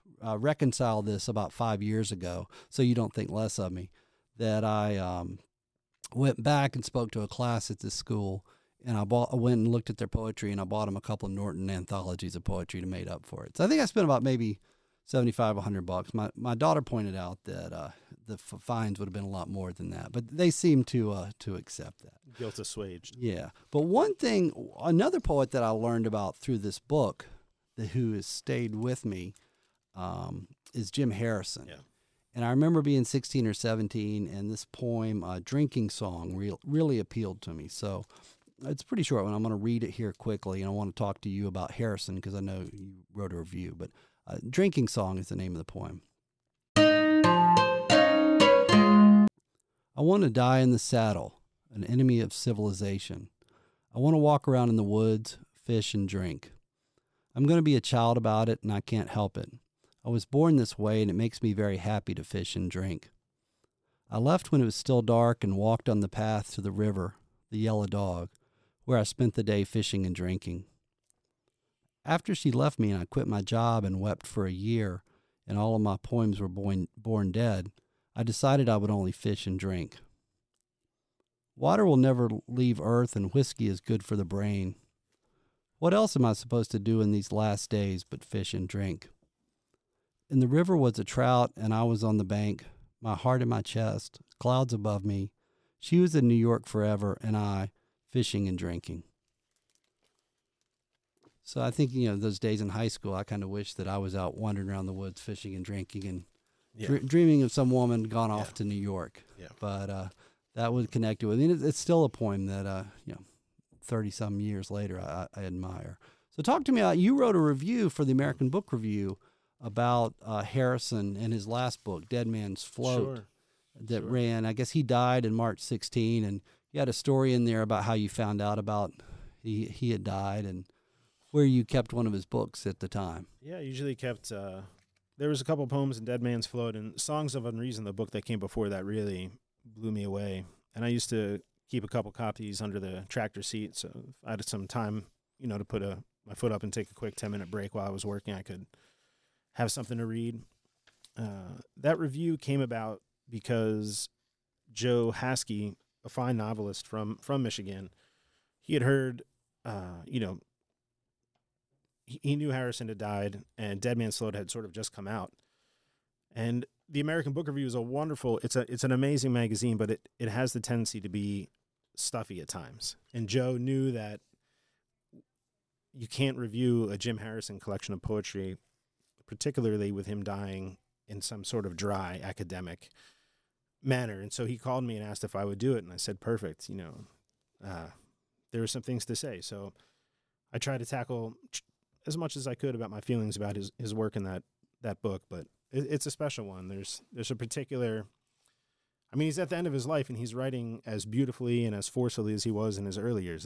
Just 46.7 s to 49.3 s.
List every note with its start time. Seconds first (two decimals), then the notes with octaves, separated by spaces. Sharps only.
46.76 D#4 D#5
47.24 F3
47.57 C5
47.90 C#4 D#4 F5
48.40 C#4 B4 C#5
48.69 G#3 F4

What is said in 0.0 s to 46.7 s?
uh, reconcile this about five years ago, so you don't think less of me, that I um, went back and spoke to a class at this school. And I bought, I went and looked at their poetry, and I bought them a couple of Norton anthologies of poetry to make up for it. So I think I spent about maybe 75 100 bucks my my daughter pointed out that uh, the f- fines would have been a lot more than that but they seem to uh, to accept that guilt assuaged yeah but one thing another poet that i learned about through this book that who has stayed with me um, is jim harrison yeah and I remember being 16 or 17, and this poem, uh, Drinking Song, re- really appealed to me. So it's pretty short, and I'm going to read it here quickly. And I want to talk to you about Harrison because I know you wrote a review. But uh, Drinking Song is the name of the poem.